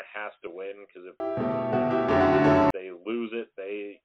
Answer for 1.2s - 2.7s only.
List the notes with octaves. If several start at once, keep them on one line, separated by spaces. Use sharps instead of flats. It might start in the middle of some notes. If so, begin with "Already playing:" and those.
Already playing: E4 G4
B2 A3
B2 A3 F#4
E4 G4
F#2 D3 A3 E4 G4
F#4
F#4
F#2 D3 A3 A4 C#5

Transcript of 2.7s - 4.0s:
they lose it, they